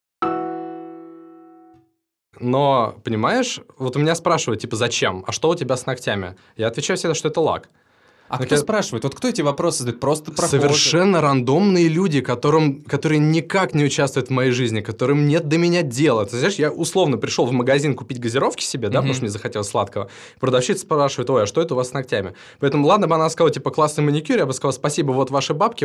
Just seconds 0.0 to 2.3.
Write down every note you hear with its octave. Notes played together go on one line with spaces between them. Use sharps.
E3 F#4 E6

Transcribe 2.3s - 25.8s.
Но, понимаешь, вот у меня спрашивают, типа, зачем? А что у тебя с ногтями? Я отвечаю всегда, что это лак. А Так кто я- спрашивает? Вот кто эти вопросы задает? Просто прохожие? Совершенно рандомные люди, которым, которые никак не участвуют в моей жизни, которым нет до меня дела. Ты знаешь, я условно пришел в магазин купить газировки себе, да, Мгм. потому что мне захотелось сладкого. Продавщица спрашивает, ой, а что это у вас с ногтями? Поэтому, ладно бы она сказала, типа, классный маникюр, я бы сказал, спасибо, вот ваши бабки,